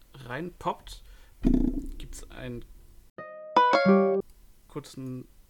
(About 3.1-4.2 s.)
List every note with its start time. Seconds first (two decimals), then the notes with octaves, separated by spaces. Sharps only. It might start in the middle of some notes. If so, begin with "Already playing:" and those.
3.18 D#5
3.56 B4
3.73 C#5 F5
3.85 G3 G4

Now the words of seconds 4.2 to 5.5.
kurzen